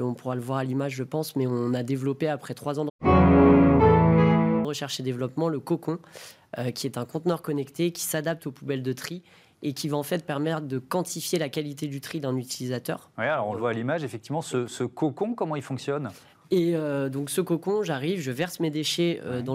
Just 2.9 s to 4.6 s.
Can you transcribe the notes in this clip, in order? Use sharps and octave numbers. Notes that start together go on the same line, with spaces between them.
E2 C#3 F#3 F#4
A2 E3 A4
G#4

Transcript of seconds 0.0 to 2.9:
euh, on pourra le voir à l'image, je pense, mais on a développé, après trois ans de